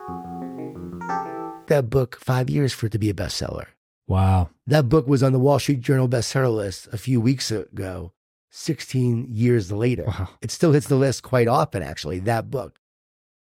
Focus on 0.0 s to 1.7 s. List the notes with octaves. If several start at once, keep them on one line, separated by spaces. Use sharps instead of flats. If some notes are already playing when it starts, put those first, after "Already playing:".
Already playing: F#4 G#4
F2
F2
C3
D#3
F2
F2
A#4
C#3 G4 A4
E3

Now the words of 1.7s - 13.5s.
that book five years for it to be a bestseller. wow. That book was on the Wall Street Journal bestseller list a few weeks ago, 16 years later. Wow. It still hits the list quite often, actually, that book.